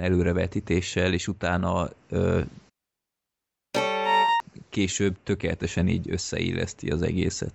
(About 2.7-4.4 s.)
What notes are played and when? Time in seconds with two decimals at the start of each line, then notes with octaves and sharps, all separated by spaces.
3.74 G3 A4 C#5
4.06 A#5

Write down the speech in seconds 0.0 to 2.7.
előrevetítéssel, és utána ö,